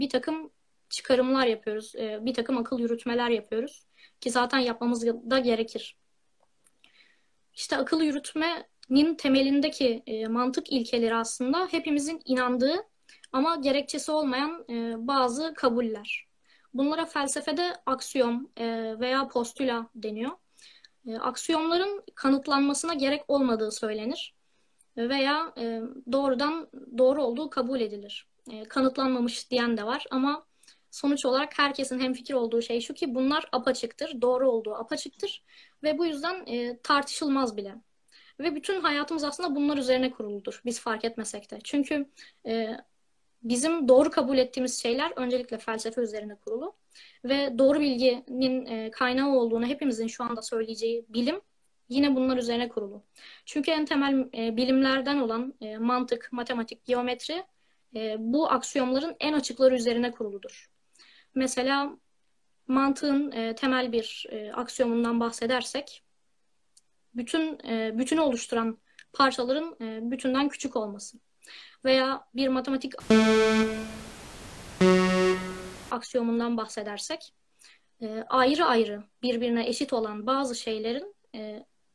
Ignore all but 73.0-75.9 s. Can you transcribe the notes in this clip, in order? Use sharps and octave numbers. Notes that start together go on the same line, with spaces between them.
A3
F#3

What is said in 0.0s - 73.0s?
bir takım çıkarımlar yapıyoruz, e, bir takım akıl yürütmeler yapıyoruz ki zaten yapmamız da gerekir. İşte akıl yürütmenin temelindeki e, mantık ilkeleri aslında hepimizin inandığı ama gerekçesi olmayan e, bazı kabuller. Bunlara felsefede aksiyom e, veya postüla deniyor. E, aksiyomların kanıtlanmasına gerek olmadığı söylenir veya e, doğrudan doğru olduğu kabul edilir. E, kanıtlanmamış diyen de var ama sonuç olarak herkesin hemfikir olduğu şey şu ki bunlar apaçıktır, doğru olduğu apaçıktır ve bu yüzden e, tartışılmaz bile. Ve bütün hayatımız aslında bunlar üzerine kuruludur. Biz fark etmesek de. Çünkü bizim doğru kabul ettiğimiz şeyler öncelikle felsefe üzerine kurulu. Ve doğru bilginin kaynağı olduğunu hepimizin şu anda söyleyeceği bilim yine bunlar üzerine kurulu. Çünkü en temel e, bilimlerden olan e, mantık, matematik, geometri e, bu aksiyomların en açıkları üzerine kuruludur. Mesela mantığın e, temel bir e, aksiyomundan bahsedersek bütün e, bütünü oluşturan parçaların e, bütünden küçük olması veya bir matematik